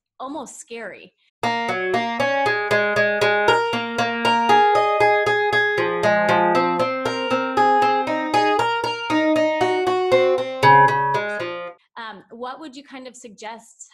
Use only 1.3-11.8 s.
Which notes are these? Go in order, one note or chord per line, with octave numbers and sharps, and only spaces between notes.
A#3
F#3
A#3
C#4
G#3
G#3
G#3
G#3
A#4
A#3
A#3
A#4
G#4
D#5
G#4
G#4
G#4
F3
G#3
F3
C4
C4
A#4
C4
G#4
C4
D#4
G#4
A#4
A#4
D#4
D#4
F#4
F#4
C4
C4
C#3
C#3
G#3
F3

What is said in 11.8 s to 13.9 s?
Um, what would you kind of suggest?